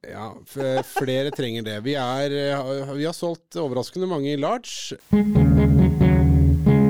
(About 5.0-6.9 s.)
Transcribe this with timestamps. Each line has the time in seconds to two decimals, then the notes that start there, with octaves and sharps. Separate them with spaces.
5.13 G#3
5.35 D#2 C#3 G#3
5.57 G#3
5.79 F#3
6.00 D#2 C#3 F#3
6.66 C#3 G#3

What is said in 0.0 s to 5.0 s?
Ja, flere trenger det. Vi, er, vi har solgt overraskende mange i large.